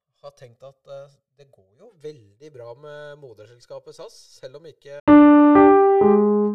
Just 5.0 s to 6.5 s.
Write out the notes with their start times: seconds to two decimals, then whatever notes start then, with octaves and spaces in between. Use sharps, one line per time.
5.08 D4
5.55 G4
6.01 G#3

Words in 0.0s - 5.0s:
har tenkt at eh, det går jo veldig bra med moderselskapet SAS, selv om ikke